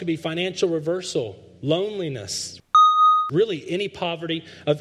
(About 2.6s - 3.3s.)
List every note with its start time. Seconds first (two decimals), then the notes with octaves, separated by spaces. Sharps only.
2.75 D#6